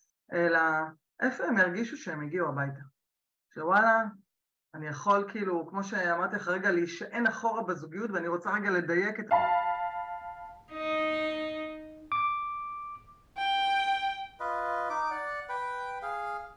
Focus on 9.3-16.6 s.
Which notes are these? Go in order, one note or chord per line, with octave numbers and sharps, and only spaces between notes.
F5 A5 B5
D#4
D6
G5
F4 B4 D#5
D#4 D6
D5 F#5
B4 G5
G#4 F5